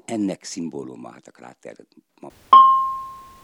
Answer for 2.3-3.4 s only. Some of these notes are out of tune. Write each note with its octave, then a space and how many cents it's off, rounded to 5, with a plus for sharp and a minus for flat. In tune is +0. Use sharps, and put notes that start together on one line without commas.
C6 +30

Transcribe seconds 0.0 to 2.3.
ennek szimbóluma hát a Kráter ma